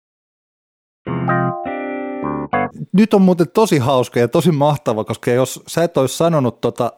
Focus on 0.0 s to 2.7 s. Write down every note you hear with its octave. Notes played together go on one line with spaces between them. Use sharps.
E2 C3 F3 G#3
F4 D#5 G5
C4 D4 G4
D2
G1 B3 A4 C#5 F5 F#5